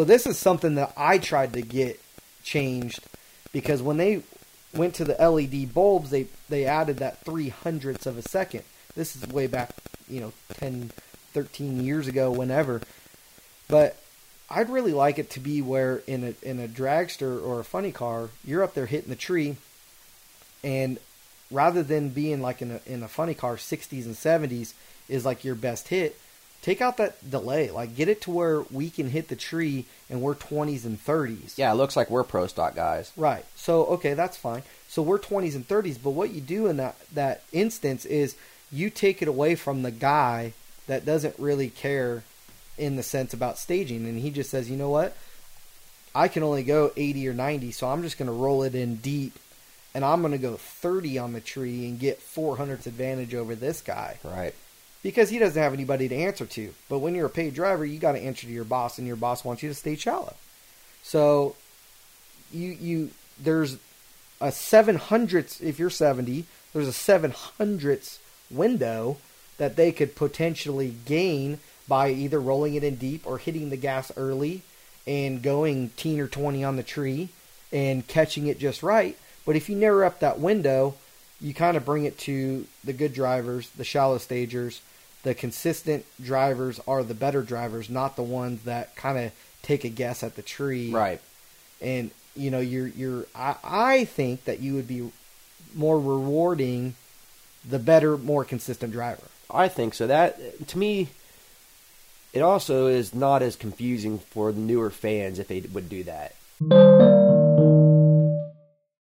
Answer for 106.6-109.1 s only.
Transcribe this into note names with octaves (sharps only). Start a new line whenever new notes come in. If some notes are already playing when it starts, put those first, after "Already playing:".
Already playing: D#3
G3 C5
A#3 D5
D#3
D#3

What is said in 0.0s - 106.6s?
This is something that I tried to get changed because when they went to the LED bulbs, they they added that three hundredths of a second. This is way back, you know, 10, 13 years ago, whenever. But I'd really like it to be where in a in a dragster or a funny car, you're up there hitting the tree, and rather than being like in a in a funny car, 60s and 70s is like your best hit. Take out that delay, like get it to where we can hit the tree and we're 20s and 30s. Yeah, it looks like we're pro stock guys. Right. So okay, that's fine. So we're 20s and 30s, but what you do in that that instance is you take it away from the guy that doesn't really care in the sense about staging and he just says, "You know what? I can only go 80 or 90, so I'm just going to roll it in deep and I'm going to go 30 on the tree and get 400ths advantage over this guy." Right. Because he doesn't have anybody to answer to. But when you're a paid driver, you got to answer to your boss, and your boss wants you to stay shallow. So you you there's a seven hundredths if you're seventy. There's a seven hundredths window that they could potentially gain by either rolling it in deep or hitting the gas early and going teen or twenty on the tree and catching it just right. But if you narrow up that window, you kind of bring it to the good drivers, the shallow stagers. The consistent drivers are the better drivers, not the ones that kind of take a guess at the tree. Right. And you know, you're you're. I, I think that you would be more rewarding the better, more consistent driver. I think so. That to me, it also is not as confusing for the newer fans if they would do that.